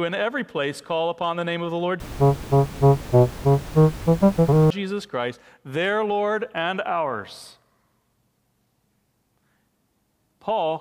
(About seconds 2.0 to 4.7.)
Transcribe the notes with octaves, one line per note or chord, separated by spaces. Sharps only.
C#3
C#3
C#3
B2
C#3
D#3
E3
G3
E3
C#3
D#3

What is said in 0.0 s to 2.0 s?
in every place call upon the name of the Lord